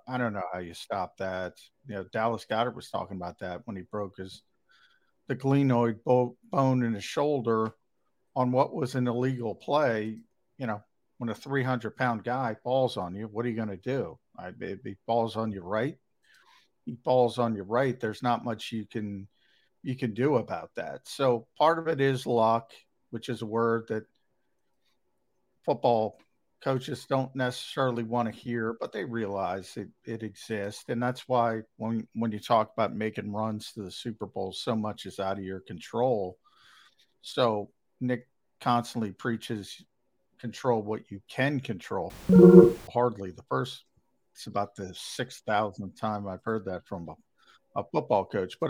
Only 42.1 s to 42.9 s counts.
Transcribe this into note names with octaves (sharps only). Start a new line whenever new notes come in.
F3 F#3 F4 F#4 A#4